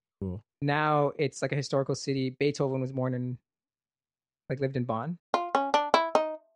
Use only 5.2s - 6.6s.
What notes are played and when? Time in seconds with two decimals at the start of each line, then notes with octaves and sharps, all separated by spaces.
5.34 F4
5.55 C#4
5.74 D4
5.94 E4
6.15 D#4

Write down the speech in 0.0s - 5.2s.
Cool. Now it's like a historical city. Beethoven was born in like lived in Bonn.